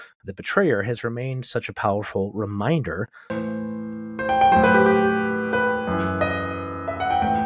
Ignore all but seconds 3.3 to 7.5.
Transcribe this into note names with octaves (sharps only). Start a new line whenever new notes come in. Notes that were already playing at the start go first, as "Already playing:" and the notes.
Already playing: A2 E3 C5
C5
G5
G5
A2 F#3 C5
B4
G4
G4
B4
F#2 E3
D#5
E5
F#5
G5
A2 E3 G5